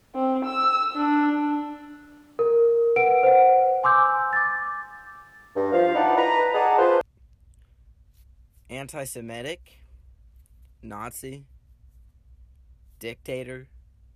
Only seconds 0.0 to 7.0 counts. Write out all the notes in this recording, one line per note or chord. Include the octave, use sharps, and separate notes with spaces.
C4
E6
D4
A#4
B4 F#5 D7
C5 F#5
G#5 C6 D6 E6 G6
D6 A6
G2
F3 F5
D#4 E4 B4 D5 F#5 A5
B4 A#5
G#4 D5 D#5 F#5 A5
F4 B4 C5